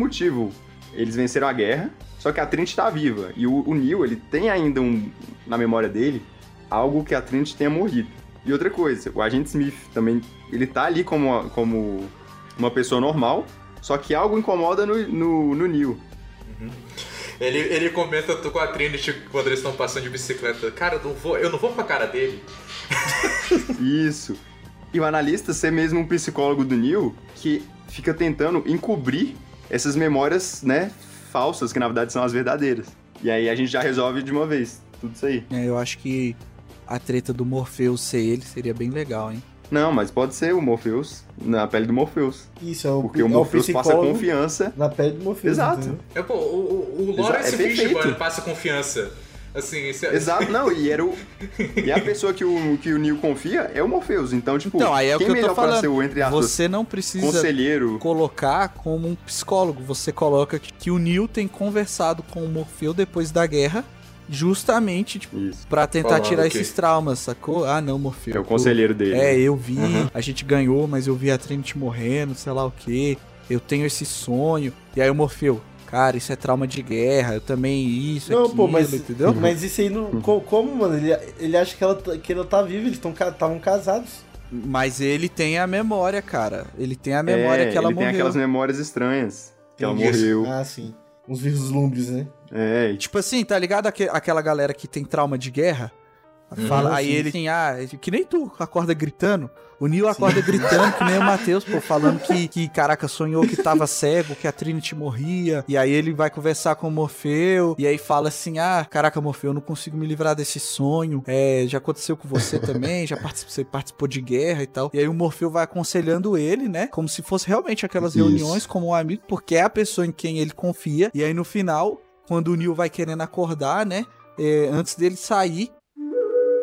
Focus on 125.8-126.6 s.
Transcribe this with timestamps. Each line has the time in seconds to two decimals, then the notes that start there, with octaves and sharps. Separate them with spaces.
125.97 D4
126.12 B4
126.21 G#4
126.30 B4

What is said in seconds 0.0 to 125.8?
motivo, eles venceram a guerra, só que a Trinity tá viva. E o, o Neo, ele tem ainda um, na memória dele algo que a Trinity tenha morrido. E outra coisa, o agente Smith também, ele tá ali como, como uma pessoa normal, só que algo incomoda no, no, no Neo. Ele, ele comenta com a Trinity quando eles estão passando de bicicleta. Cara, eu não vou, eu não vou com a cara dele. Isso. E o analista ser mesmo um psicólogo do Neil que fica tentando encobrir essas memórias, né, falsas, que na verdade são as verdadeiras. E aí a gente já resolve de uma vez tudo isso aí. É, eu acho que a treta do Morpheus ser ele seria bem legal, hein? Não, mas pode ser o Morpheus na pele do Morpheus. Isso, é o, Porque o é Morpheus passa confiança. Na pele do Morpheus. Exato. É, pô, o, o, o Lawrence é. Fishburne passa confiança. Assim, esse é... Exato, não, e era o. E a pessoa que o, que o Neil confia é o Morpheus. Então, tipo, Então, aí é o que eu tô melhor pra falando. ser o, entre aspas, Você não precisa conselheiro. colocar como um psicólogo. Você coloca que, que o Neil tem conversado com o Morfeu depois da guerra, justamente tipo, Isso. pra tentar Falando tirar esses traumas, sacou? Ah, não, Morfeu. É o conselheiro dele. É, eu vi, Uhum. a gente ganhou, mas eu vi a Trinity morrendo, sei lá o que. Eu tenho esse sonho. E aí o Morfeu, cara, isso é trauma de guerra, eu também isso, Não, aquilo, pô, mas, entendeu? mas isso aí não. co- Como, mano? Ele, ele acha que ela, tá- que ela tá viva, eles estavam casados. Mas ele tem a memória, cara. Ele tem a memória É, que ela ele morreu. tem aquelas memórias estranhas. Que ela Isso. morreu. Ah, sim. Uns vislumbres, né? É, e, Tipo assim, tá ligado aque- aquela galera que tem trauma de guerra? Fala, Uhum, aí sim, ele tem, ah, que nem tu acorda gritando. O Neil acorda gritando, que nem o Matheus, pô, falando que, que, caraca, sonhou que tava cego, que a Trinity morria. E aí ele vai conversar com o Morfeu, e aí fala assim: ah, caraca, Morfeu, eu não consigo me livrar desse sonho. É, já aconteceu com você também, já participou, você participou de guerra e tal. E aí o Morfeu vai aconselhando ele, né? Como se fosse realmente aquelas Isso. reuniões como um amigo, porque é a pessoa em quem ele confia. E aí no final, quando o Neil vai querendo acordar, né? É, antes dele sair,